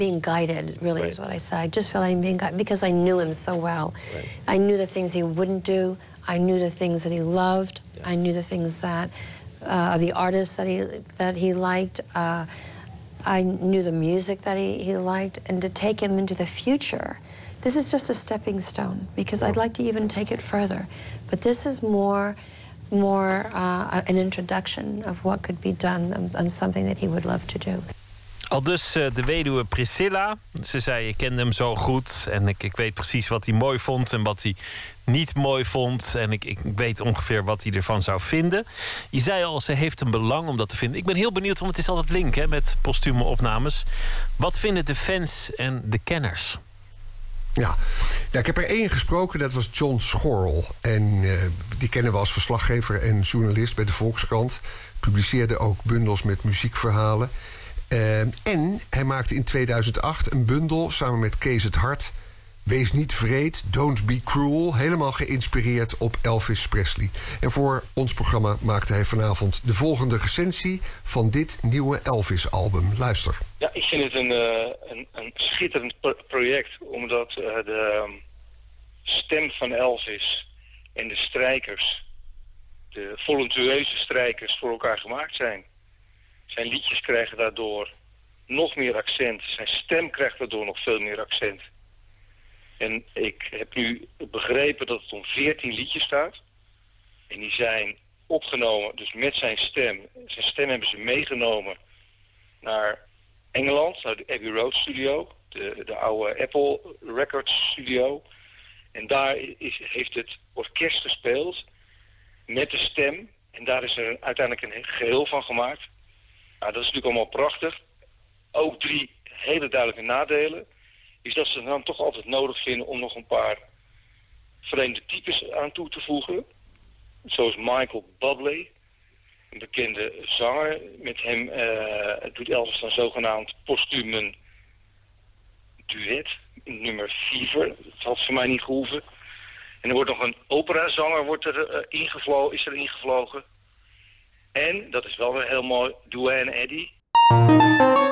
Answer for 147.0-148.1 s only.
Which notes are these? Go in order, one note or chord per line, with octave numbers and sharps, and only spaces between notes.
A#5
A#2
D#4
A5
C4
C#5